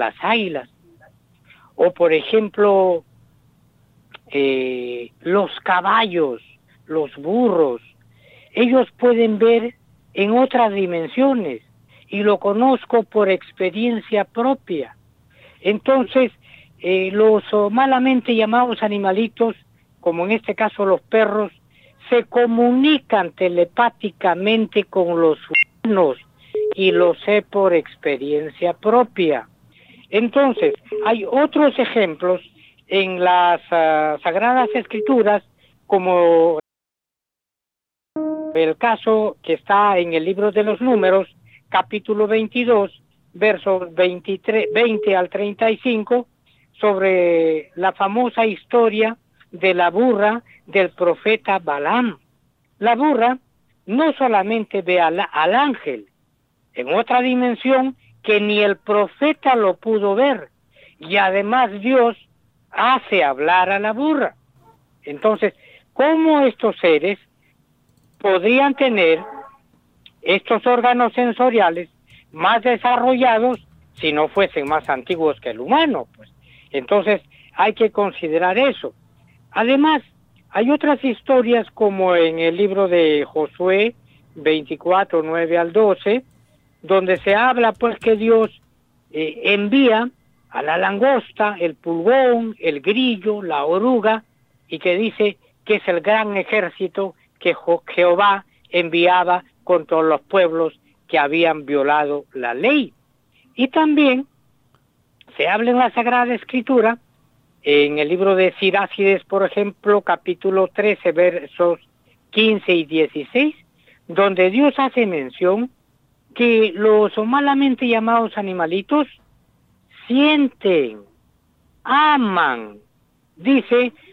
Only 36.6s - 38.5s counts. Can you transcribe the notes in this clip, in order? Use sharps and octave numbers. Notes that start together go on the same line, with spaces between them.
D#4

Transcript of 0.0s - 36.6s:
las águilas? O por ejemplo, eh, los caballos, los burros, ellos pueden ver en otras dimensiones y lo conozco por experiencia propia. Entonces, eh, los malamente llamados animalitos, como en este caso los perros, se comunican telepáticamente con los humanos y lo sé por experiencia propia. Entonces, hay otros ejemplos en las ah, Sagradas Escrituras, como